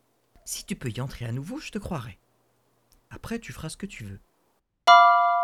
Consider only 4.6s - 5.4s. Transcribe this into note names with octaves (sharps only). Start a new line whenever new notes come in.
F5 B5 D6 F6